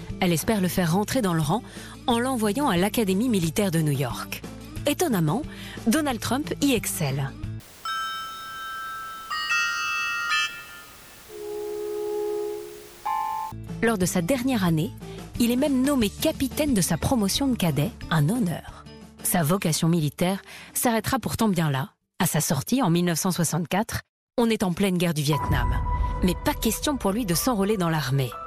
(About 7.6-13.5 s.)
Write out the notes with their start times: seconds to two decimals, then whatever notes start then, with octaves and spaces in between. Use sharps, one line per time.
7.85 E6 G6
9.30 D6 D#6 A#6
9.50 D#6 F6 A#6 E7
10.30 D#6 F6 A6 D7 E7 G7
11.30 F4 G#4
13.06 G#5 A5 C6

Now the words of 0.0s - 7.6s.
elle espère le faire rentrer dans le rang en l'envoyant à l'Académie militaire de New York. Étonnamment, Donald Trump y excelle.